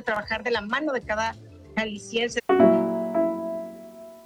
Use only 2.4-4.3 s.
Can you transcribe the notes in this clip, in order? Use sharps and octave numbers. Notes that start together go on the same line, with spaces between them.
F#4
A#2 F#3 E4
E4